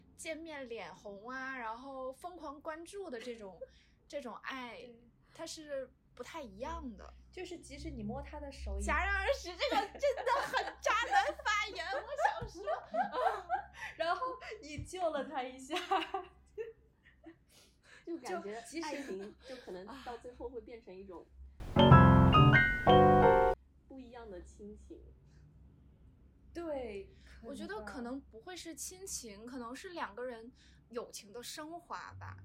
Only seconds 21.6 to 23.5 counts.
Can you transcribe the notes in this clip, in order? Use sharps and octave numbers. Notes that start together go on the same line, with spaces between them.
F#2 C#3 A#3 D5 A5 G7
C2 F2 C4 B5 E6 G#6
F1 D3 D#6 F7
F#6 G6 A#6 C7
G1 F#4 B4 C5 G7
F#4 G4 A#4 C5 F#5 A5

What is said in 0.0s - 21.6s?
见面脸红啊，然后疯狂关注的这种这种爱，它是不太一样的。就是即使你摸他的手也，戛然而止，这个 真的很渣男发言，我想说。然后你救了他一下，就感觉爱情就可能到最后会变成一种